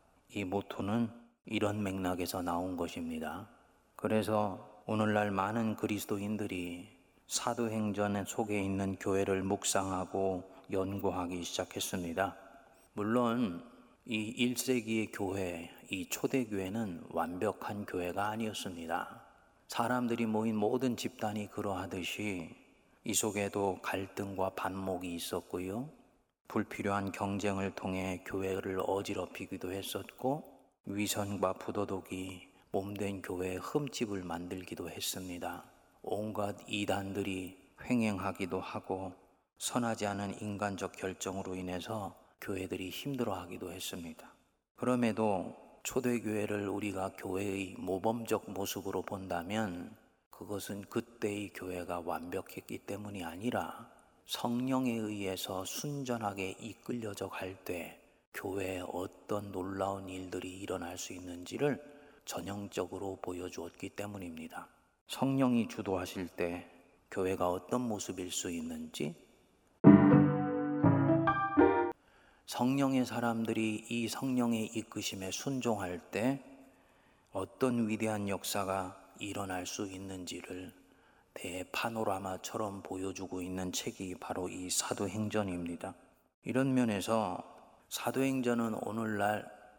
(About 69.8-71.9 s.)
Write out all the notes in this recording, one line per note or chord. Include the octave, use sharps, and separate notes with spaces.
G2 D3 D#3 F#3 G3 A3
D3 B3
A1 C#3
E4
G5 D6 G6
D4 D#4 F4 G4 A#4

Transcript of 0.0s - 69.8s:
이 모토는 이런 맥락에서 나온 것입니다. 그래서 오늘날 많은 그리스도인들이 사도행전 속에 있는 교회를 묵상하고 연구하기 시작했습니다. 물론 이 1세기의 교회, 이 초대교회는 완벽한 교회가 아니었습니다. 사람들이 모인 모든 집단이 그러하듯이 이 속에도 갈등과 반목이 있었고요. 불필요한 경쟁을 통해 교회를 어지럽히기도 했었고, 위선과 부도덕이 몸된 교회에 흠집을 만들기도 했습니다. 온갖 이단들이 횡행하기도 하고 선하지 않은 인간적 결정으로 인해서 교회들이 힘들어하기도 했습니다. 그럼에도 초대교회를 우리가 교회의 모범적 모습으로 본다면 그것은 그때의 교회가 완벽했기 때문이 아니라 성령에 의해서 순전하게 이끌려져 갈 때 교회에 어떤 놀라운 일들이 일어날 수 있는지를 전형적으로 보여주었기 때문입니다. 성령이 주도하실 때 교회가 어떤 모습일 수 있는지,